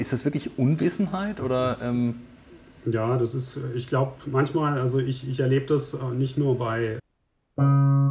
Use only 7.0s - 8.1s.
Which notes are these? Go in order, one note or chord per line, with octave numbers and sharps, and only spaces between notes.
C#3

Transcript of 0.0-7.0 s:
Ist das wirklich Unwissenheit oder? Ähm ja, das ist, ich glaube, manchmal, also ich, ich erlebe das äh, nicht nur bei